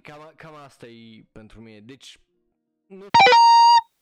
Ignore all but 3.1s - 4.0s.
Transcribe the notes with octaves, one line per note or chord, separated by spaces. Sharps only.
A#5
G5
B4
A#5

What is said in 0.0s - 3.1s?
cam, cam asta e pentru mine. Deci, nu